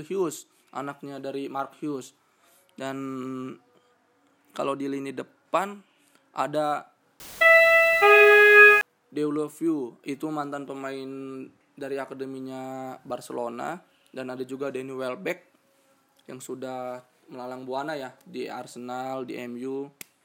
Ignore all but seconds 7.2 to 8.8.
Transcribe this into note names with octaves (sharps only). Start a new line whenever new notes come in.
E5
G#4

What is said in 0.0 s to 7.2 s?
Hughes anaknya dari Mark Hughes dan kalau di lini depan ada